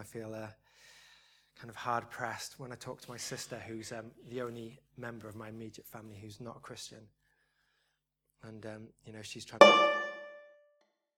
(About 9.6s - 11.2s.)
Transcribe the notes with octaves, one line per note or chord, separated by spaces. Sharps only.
D5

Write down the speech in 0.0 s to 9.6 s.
I feel uh, kind of hard pressed when I talk to my sister, who's um, the only member of my immediate family who's not a Christian. And, um, you know, she's trying